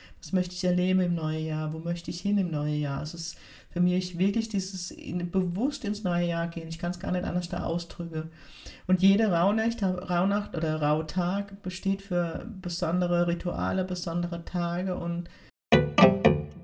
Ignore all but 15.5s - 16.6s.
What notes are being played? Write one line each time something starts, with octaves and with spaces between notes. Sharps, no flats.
D2 B4
C3 G3 D4
D2